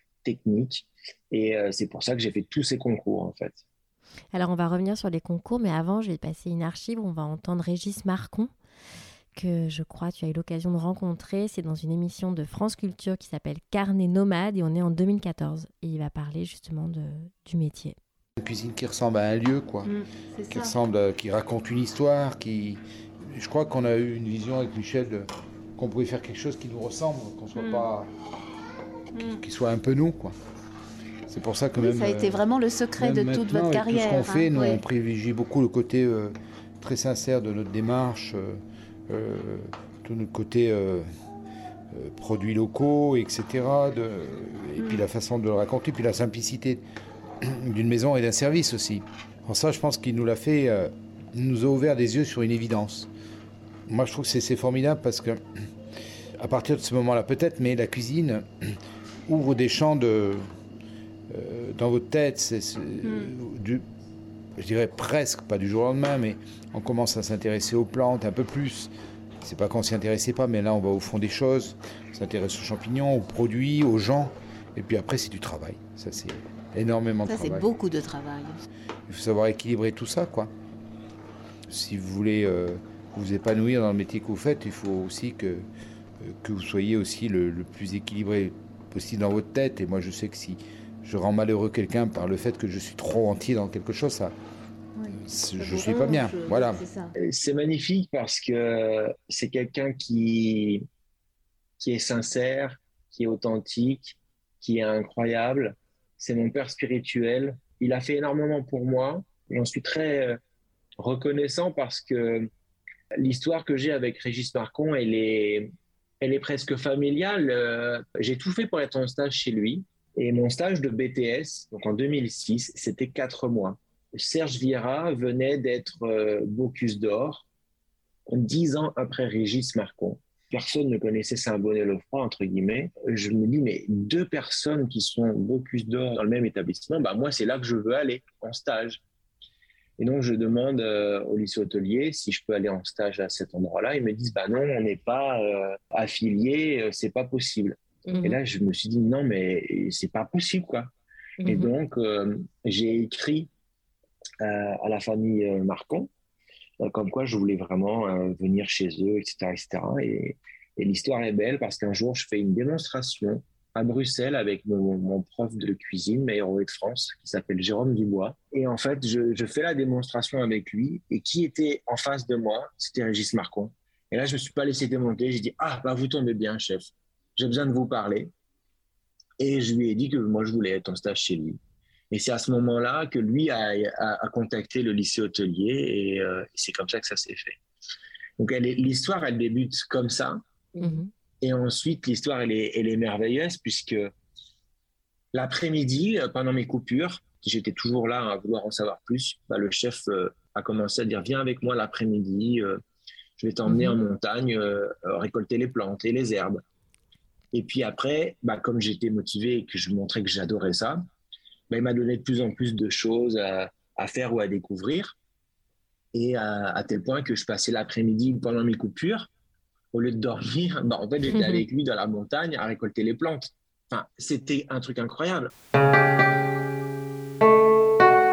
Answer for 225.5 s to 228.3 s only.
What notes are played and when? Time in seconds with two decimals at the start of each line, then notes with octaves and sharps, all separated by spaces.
225.74 C#3
225.93 G4
226.19 G4
227.41 A3
228.00 F#4